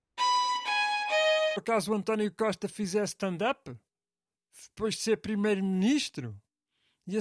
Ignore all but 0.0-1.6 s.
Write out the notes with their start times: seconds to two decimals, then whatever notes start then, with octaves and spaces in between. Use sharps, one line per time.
0.18 B5
0.66 G#5
1.10 D#5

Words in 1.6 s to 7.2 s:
acaso o António Costa fizer stand-up, depois de ser primeiro-ministro, ia